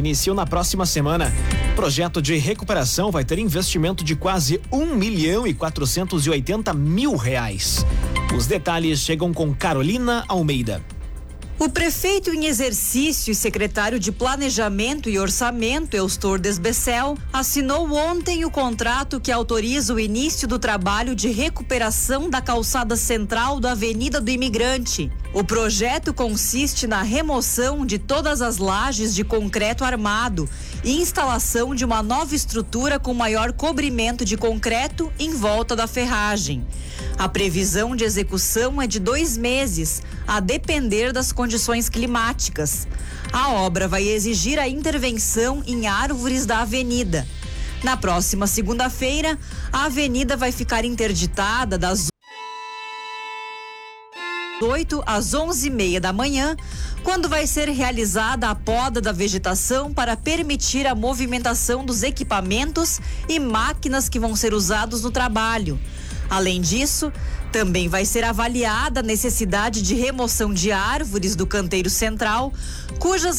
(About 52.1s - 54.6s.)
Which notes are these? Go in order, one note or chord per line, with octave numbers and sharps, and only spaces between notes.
A4 B5
F4 A5